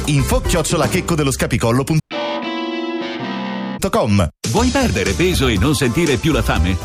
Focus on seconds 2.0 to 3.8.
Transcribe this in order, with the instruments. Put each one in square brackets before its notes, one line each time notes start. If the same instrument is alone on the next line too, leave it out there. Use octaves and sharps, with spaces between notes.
[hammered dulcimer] A#3 B3 C#4 [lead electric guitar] E4 D5
[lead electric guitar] E4 [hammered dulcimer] F4
[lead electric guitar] E4 C#5
[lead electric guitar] C3 G3 [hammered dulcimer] A#3 E4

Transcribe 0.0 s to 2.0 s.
Info chiocciolacheccodello